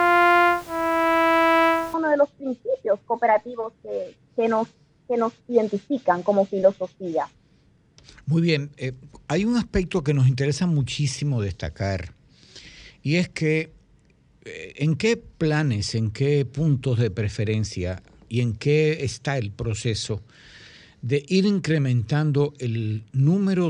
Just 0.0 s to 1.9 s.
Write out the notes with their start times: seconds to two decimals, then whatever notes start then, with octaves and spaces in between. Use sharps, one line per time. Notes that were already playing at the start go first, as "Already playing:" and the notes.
Already playing: F4
0.66 E4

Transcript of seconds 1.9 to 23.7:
uno de los principios cooperativos que, que nos, que nos identifican como filosofía? Muy bien, eh, hay un aspecto que nos interesa muchísimo destacar y es que ¿En qué planes, en qué puntos de preferencia y en qué está el proceso de ir incrementando el número